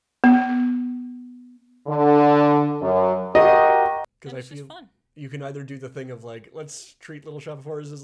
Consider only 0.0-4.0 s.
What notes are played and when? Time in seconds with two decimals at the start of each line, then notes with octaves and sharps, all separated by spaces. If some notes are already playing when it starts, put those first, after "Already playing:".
0.24 B3
1.88 D3
2.80 F#2
3.35 F#4 G4 A#4 D#5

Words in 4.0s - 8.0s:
'Cause And I feel- fun. You can either do the thing of like, let's treat Little Shop of Horrors as